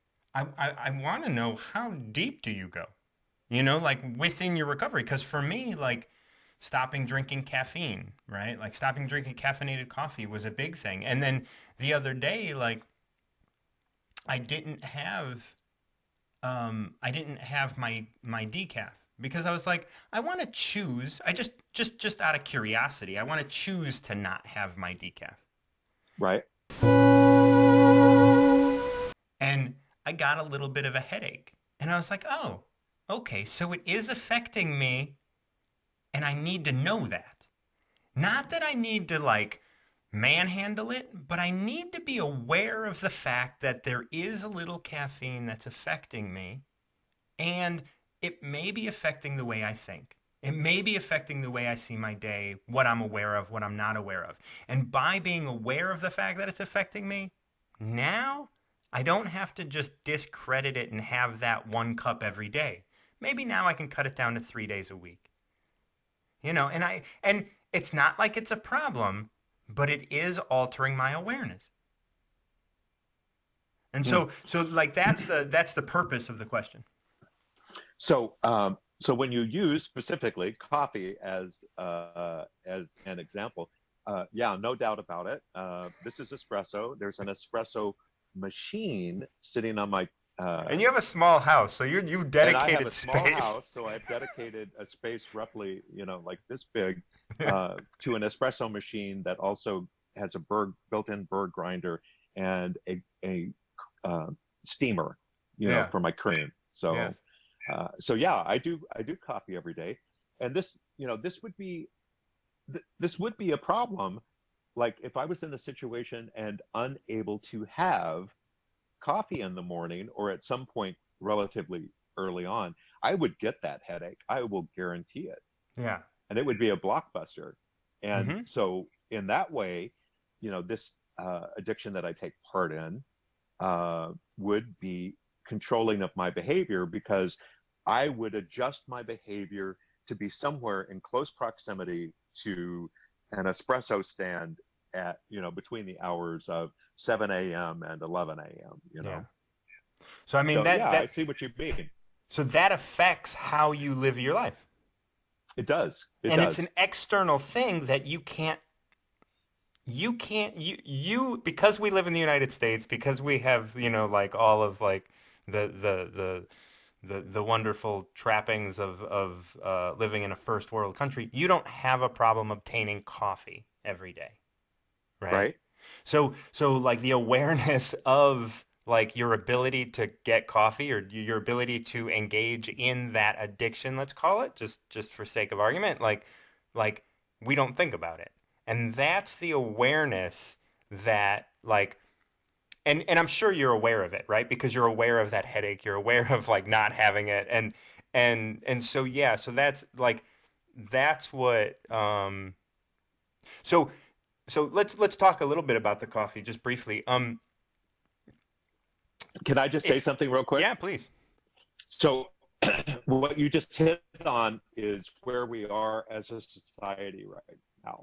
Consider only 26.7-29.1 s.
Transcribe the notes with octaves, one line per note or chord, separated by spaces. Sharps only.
A#2 C#4 B4